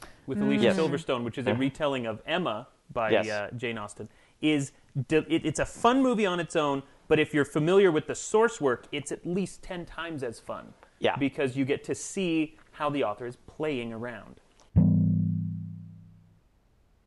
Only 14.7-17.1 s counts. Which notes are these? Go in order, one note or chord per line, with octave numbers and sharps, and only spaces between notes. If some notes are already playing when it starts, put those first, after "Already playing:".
G#2 E3 G3 B3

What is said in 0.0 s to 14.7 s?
with Alicia Yes. Silverstone, which is a retelling of Emma by Yes. uh, Jane Austen, is de- it, it's a fun movie on its own. But if you're familiar with the source work, it's at least ten times as fun. Yeah. Because you get to see how the author is playing around.